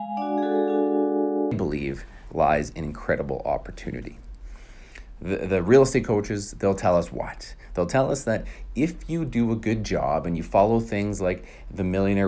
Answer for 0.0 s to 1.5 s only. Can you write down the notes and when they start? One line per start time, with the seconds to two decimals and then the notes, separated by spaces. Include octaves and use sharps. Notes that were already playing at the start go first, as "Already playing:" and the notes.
Already playing: G#3 F5 G#5
0.17 D4 F#4 D5 F#5
0.38 G#4
0.42 G#3 F#4 A4
0.55 G#4
0.67 D4 F#4 G#4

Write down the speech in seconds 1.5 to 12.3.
believe lies an incredible opportunity. The, the real estate coaches, they'll tell us what? They'll tell us that if you do a good job and you follow things like the Millionaire